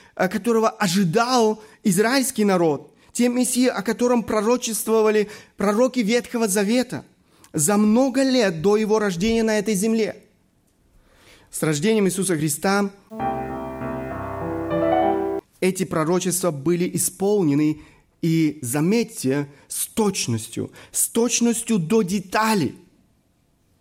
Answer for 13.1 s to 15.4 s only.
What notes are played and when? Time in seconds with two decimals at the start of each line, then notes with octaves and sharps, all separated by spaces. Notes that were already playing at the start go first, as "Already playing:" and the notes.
Already playing: A3
13.19 C2 G5
13.50 C2
13.81 C2
14.11 G2
14.41 E3
14.71 E3 D5
14.81 E5
14.92 F#5
15.02 G3 G5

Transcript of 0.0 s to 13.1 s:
которого ожидал израильский народ, тем Мессией, о котором пророчествовали пророки Ветхого Завета– за много лет до его рождения на этой земле. С рождением Иисуса Христа